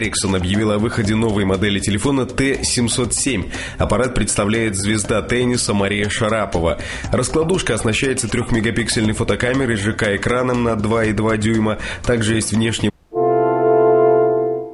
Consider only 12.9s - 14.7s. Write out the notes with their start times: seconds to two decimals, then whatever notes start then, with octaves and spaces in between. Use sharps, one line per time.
13.14 C3 B3 E4 F4 A4